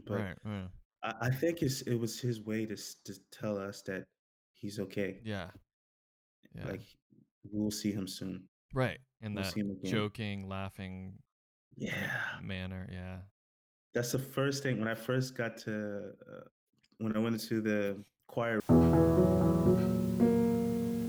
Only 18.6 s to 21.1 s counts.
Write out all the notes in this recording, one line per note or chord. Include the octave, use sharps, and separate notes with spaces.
E2 B2 E3
E3
F#3
E3
A#2 F#3
A#3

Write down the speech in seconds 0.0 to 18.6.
But right, I, I think it's it was his way to to tell us that he's okay. yeah, yeah, Like we'll see him soon. right. In We'll that see him again. joking, laughing Yeah, manner, yeah. that's the first thing when I first got to uh, when I went into the choir